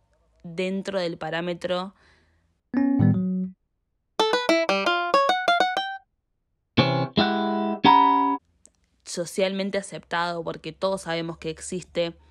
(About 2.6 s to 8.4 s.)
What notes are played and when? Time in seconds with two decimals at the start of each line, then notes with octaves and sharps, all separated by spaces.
2.74 B3 C#4
2.99 A2 D#3 G3 B3
3.14 F#3
4.20 A4
4.33 B4
4.49 E4
4.69 G3
4.86 F4
5.14 C#5
5.29 F#5
5.48 F5
5.60 F#5
5.77 G5
6.78 C3 E3 C4 C#4
7.17 G#3 E4 G4 F#5
7.85 C#4 G4 F#5 A#5 B5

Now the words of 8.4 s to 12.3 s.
socialmente aceptado, porque todos sabemos que existe